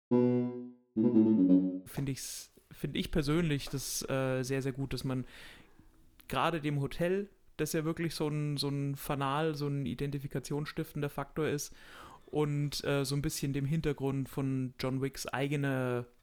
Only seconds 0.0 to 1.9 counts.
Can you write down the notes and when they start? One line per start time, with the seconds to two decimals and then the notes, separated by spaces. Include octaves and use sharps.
0.11 B2
0.96 A2
1.03 B2
1.14 A2
1.25 A2
1.37 F#2
1.48 F#2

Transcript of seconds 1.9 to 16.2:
finde ich es, finde ich persönlich das äh, sehr, sehr gut, dass man gerade dem Hotel, das ja wirklich so ein, so ein Fanal, so ein identifikationsstiftender Faktor ist und äh, so ein bisschen dem Hintergrund von John Wicks eigene